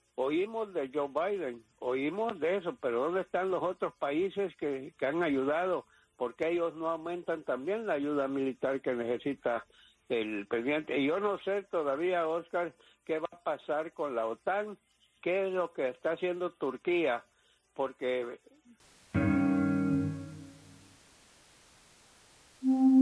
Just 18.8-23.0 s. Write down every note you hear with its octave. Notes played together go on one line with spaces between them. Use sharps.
G2 D#3 C#4
C4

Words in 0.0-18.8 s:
oímos de Joe Biden, oímos de eso, pero ¿dónde están los otros países que, que han ayudado? porque ellos no aumentan también la ayuda militar que necesita el presidente? Y yo no sé todavía, Oscar, qué va a pasar con la OTAN, qué es lo que está haciendo Turquía, porque